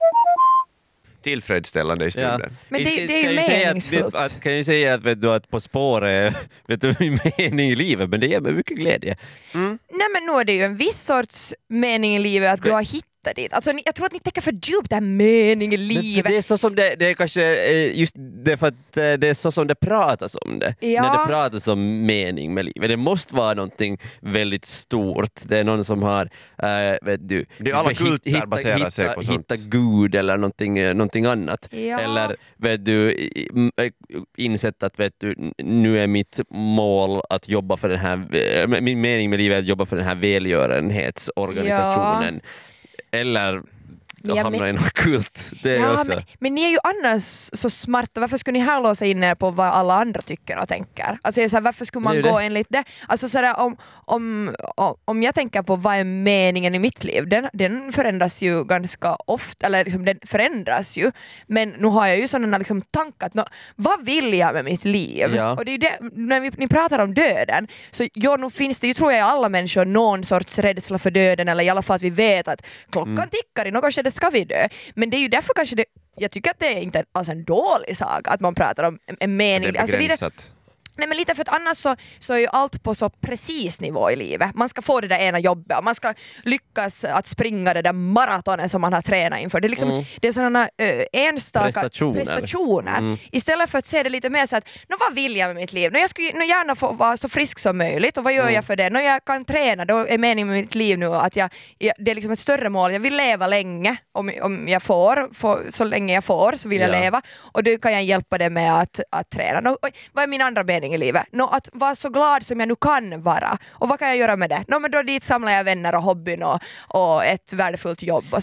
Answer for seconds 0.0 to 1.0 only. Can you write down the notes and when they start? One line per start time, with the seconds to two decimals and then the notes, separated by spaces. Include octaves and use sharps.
0.01 E5
0.13 A#5
0.25 F5
0.37 C6